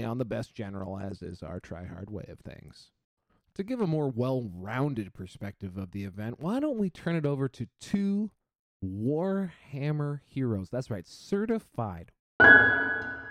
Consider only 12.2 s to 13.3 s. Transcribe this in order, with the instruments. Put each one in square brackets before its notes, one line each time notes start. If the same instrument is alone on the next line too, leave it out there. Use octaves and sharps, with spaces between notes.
[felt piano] F#6 G#6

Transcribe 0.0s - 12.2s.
on the best general, as is our tryhard way of things. to give a more well rounded perspective of the event, why don't we turn it over to two Warhammer heroes? That's right, certified